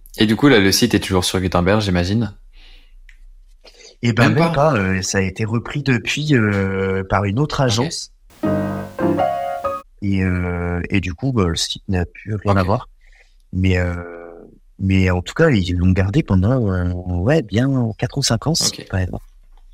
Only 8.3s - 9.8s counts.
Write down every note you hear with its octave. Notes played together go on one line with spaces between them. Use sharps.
G1 G2 D#4
G2 E3 F4 C5
C#5 D#5 F5 F#5
C#5 D#6